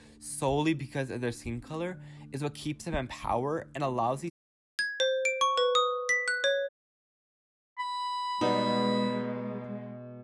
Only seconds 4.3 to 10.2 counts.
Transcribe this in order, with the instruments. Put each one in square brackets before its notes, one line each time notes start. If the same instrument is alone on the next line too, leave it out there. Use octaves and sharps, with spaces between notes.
[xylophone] G#6
C5
D7
C#6
B4
D#6
B6
F#6
C#5
[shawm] B5
[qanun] B2 [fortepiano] G3 B3 D#4 [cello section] G#3